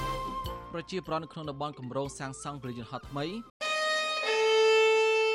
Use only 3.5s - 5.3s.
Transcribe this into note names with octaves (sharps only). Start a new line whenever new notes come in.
D#5
A4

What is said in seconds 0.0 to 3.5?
ប្រជាប្រដ្ឋនៅក្នុងតំបន់គម្រោងសាងសង់ពលយន្តហោះថ្មី